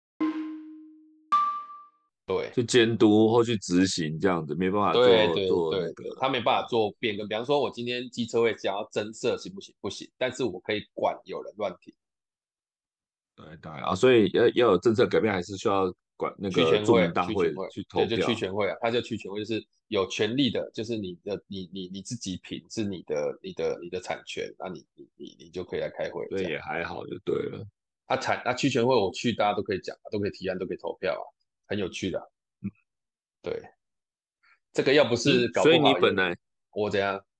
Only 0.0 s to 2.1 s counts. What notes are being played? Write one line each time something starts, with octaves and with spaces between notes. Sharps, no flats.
D#4
D6